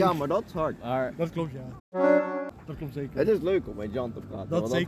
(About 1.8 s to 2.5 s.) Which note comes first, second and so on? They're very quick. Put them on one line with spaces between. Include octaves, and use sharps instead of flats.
F#3 C#4 D4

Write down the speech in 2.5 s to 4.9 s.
dat klopt zeker. Het is leuk om met Jan te praten, Dat want zeker.